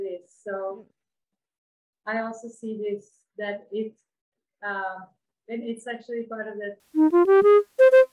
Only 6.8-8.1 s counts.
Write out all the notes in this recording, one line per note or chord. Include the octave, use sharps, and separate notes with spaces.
D#4
F4
G4
G#4
C5
C5